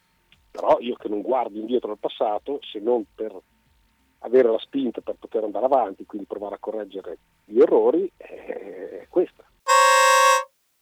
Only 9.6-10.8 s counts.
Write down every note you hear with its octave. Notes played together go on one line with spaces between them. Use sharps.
C5 C#5 A#5